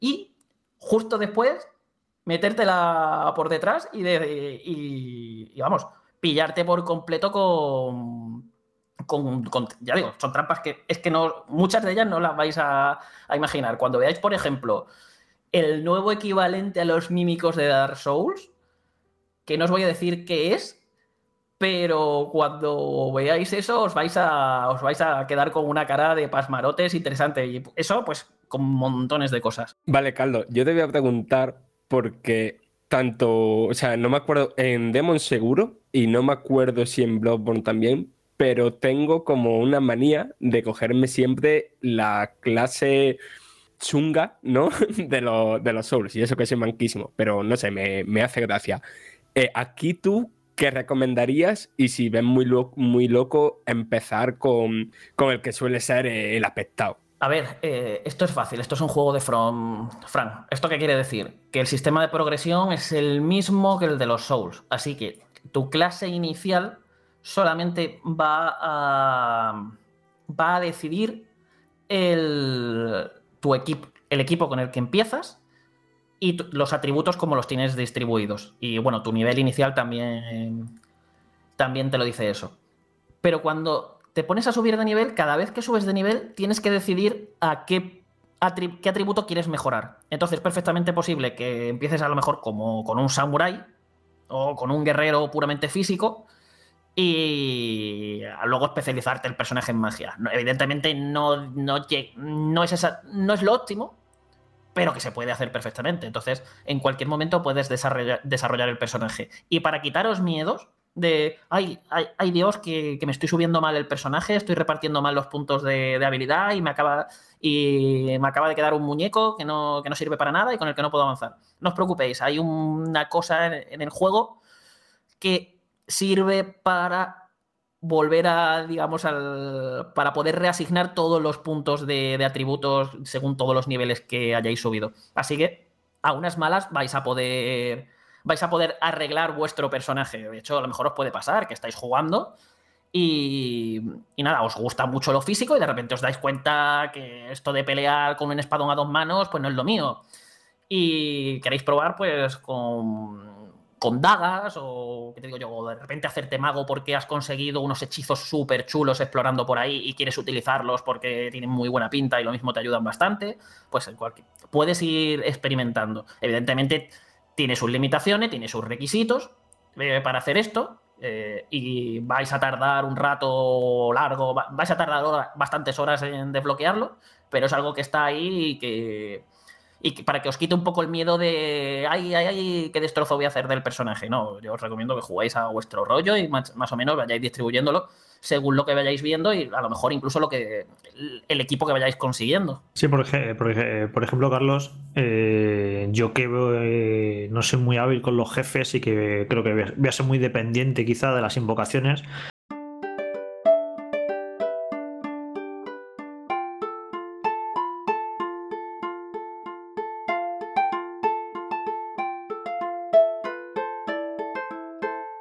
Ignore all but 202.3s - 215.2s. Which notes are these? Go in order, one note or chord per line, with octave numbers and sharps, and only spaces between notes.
D4
G4
D5
B4
D4 E5
D4
D5
G4
B4 E5
D4
D4
G4
B4
D4
F4 G5
A4
F4
A4 A5
F4 B5
A4 A5
F4
A4
F4
A4
F4
A4
F4 F5
A4
G5
F4
A4 A5
F4
A5
A4
F4 G5
A4
F5
F4
A4 E5
F4 B4
A4 C5
E4 D5
A4
C5
E4
A4 C5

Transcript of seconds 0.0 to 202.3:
Y justo después, metértela por detrás y, de- y, vamos, pillarte por completo con, con, ya digo, son trampas que es que no, muchas de ellas no las vais a, a imaginar. Cuando veáis, por ejemplo, el nuevo equivalente a los mímicos de Dark Souls, que no os voy a decir qué es, pero cuando veáis eso os vais a, os vais a quedar con una cara de pasmarotes interesante. Y eso, pues, con montones de cosas. Vale, Carlos, yo te voy a preguntar porque tanto, o sea, no me acuerdo en Demon seguro y no me acuerdo si en Bloodborne también, pero tengo como una manía de cogerme siempre la clase chunga, ¿no? De, los- de los Souls, y eso que soy manquísimo, pero no sé, me, me hace gracia. Eh, aquí tú, ¿qué recomendarías? Y si ves muy, muy loco, empezar con, con el que suele ser el aspectado. A ver, eh, esto es fácil, esto es un juego de From. Fran, ¿esto qué quiere decir? Que el sistema de progresión es el mismo que el de los Souls. Así que tu clase inicial solamente va a. va a decidir el. tu equipo. el equipo con el que empiezas y los atributos como los tienes distribuidos. Y bueno, tu nivel inicial también. también te lo dice eso. Pero cuando te pones a subir de nivel, cada vez que subes de nivel, tienes que decidir a qué, qué atributo quieres mejorar. Entonces, es perfectamente posible que empieces a lo mejor como con un samurai o con un guerrero puramente físico y luego especializarte el personaje en magia. Evidentemente no, no, no es esa, no es lo óptimo, pero que se puede hacer perfectamente. Entonces, en cualquier momento puedes desarrollar, desarrollar el personaje. Y para quitaros miedos de, ay, ay, ay Dios, que, que me estoy subiendo mal el personaje, estoy repartiendo mal los puntos de, habilidad y me acaba y me acaba de quedar un muñeco que no, que no sirve para nada y con el que no puedo avanzar. No os preocupéis, hay una cosa en el juego que sirve para volver a, digamos, al, para poder reasignar todos los puntos de, de atributos según todos los niveles que hayáis subido. Así que a unas malas vais a poder vais a poder arreglar vuestro personaje. De hecho, a lo mejor os puede pasar que estáis jugando Y, y, nada, os gusta mucho lo físico y de repente os dais cuenta que esto de pelear con un espadón a dos manos, pues no es lo mío. Y queréis probar, pues, con, con dagas o, ¿qué te digo yo? de repente hacerte mago porque has conseguido unos hechizos súper chulos explorando por ahí y quieres utilizarlos porque tienen muy buena pinta y lo mismo te ayudan bastante. Pues en cualquier, puedes ir experimentando. Evidentemente tiene sus limitaciones, tiene sus requisitos eh, para hacer esto eh, y vais a tardar un rato largo, vais a tardar bastantes horas en desbloquearlo, pero es algo que está ahí y que, y para que os quite un poco el miedo de, ay, ay, ay, qué destrozo voy a hacer del personaje. No, yo os recomiendo que juguéis a vuestro rollo y más, más o menos vayáis distribuyéndolo según lo que vayáis viendo y a lo mejor incluso lo que el equipo que vayáis consiguiendo. Sí, por, por, por ejemplo, Carlos, eh, yo que eh, no soy muy hábil con los jefes y que creo que voy a ser muy dependiente quizá de las invocaciones,